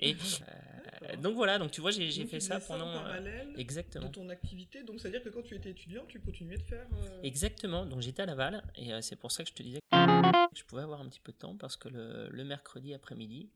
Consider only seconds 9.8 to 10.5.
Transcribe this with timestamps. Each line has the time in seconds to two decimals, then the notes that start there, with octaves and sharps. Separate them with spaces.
9.92 F2 C#3 F3 F4
10.08 G#4
10.24 F#4
10.34 F4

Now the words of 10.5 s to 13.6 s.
que je pouvais avoir un petit peu de temps parce que le, le mercredi après-midi,